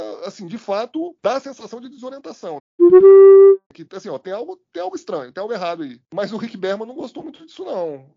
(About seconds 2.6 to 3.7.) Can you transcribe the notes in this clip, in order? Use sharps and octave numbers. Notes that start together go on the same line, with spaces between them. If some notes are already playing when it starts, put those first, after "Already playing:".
F4
F#4
G4